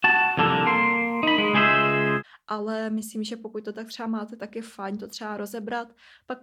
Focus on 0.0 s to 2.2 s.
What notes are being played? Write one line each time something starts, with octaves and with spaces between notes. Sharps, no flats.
F#4 A5
C2 F2 D3 A#3 A4
A#3 C6
D#4 B5
G#3
C#2 G#3 G#4 C5 E5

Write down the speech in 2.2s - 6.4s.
ale myslím, že pokud to tak třeba máte, tak je fajn to třeba rozebrat pak